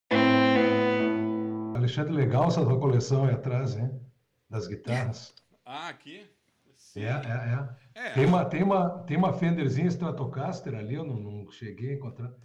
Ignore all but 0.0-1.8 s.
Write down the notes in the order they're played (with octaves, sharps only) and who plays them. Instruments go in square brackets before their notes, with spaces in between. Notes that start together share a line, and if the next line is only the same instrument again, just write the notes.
[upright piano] A2 [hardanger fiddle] C4
[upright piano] A2 [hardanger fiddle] B3
[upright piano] A2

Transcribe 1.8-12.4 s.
Alexandre, legal essa tua coleção aí atrás, hein? Das guitarras. Ah, aqui? É, é, é, é. Tem, uma, tem, uma, tem uma Fenderzinha Stratocaster ali, eu não, não cheguei a encontrar.